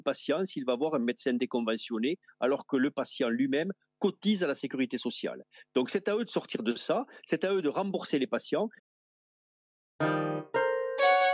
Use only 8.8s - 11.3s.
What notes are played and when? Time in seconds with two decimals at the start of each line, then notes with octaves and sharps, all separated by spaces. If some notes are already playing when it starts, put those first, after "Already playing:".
10.00 D#3 F3 G3
10.54 A#4 C5
10.99 C#5 F#5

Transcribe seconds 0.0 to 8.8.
patient s'il va voir un médecin déconventionné alors que le patient lui-même cotise à la sécurité sociale. Donc c'est à eux de sortir de ça, c'est à eux de rembourser les patients,